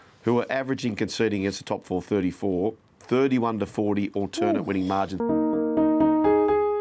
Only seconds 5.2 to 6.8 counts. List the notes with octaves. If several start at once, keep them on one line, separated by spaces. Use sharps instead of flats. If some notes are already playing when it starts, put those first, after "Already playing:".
Already playing: A#3
D#4
A#3
D#4
D#4
G#4
G#4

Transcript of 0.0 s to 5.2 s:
who are averaging conceding against the top four 34, 31 to 40, alternate winning margin